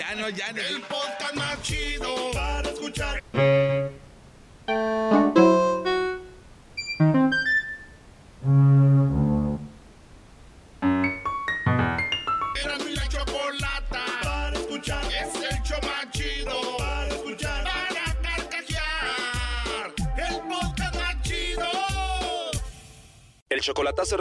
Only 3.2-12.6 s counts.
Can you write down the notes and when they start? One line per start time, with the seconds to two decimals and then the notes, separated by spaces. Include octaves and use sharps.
3.35 C#3
4.68 A3 G5
5.11 G#3 D4 F#4
5.36 F#3 E4 C5
5.85 F#4
6.77 D7
7.00 D#3
7.14 C4
7.32 G6
7.46 A6
8.44 C#3
9.13 D2
10.82 F#2
11.04 C#7
11.25 C#6
11.48 A#6
11.66 B2
11.79 E2
11.98 C7
12.12 F7
12.27 E6
12.41 C#6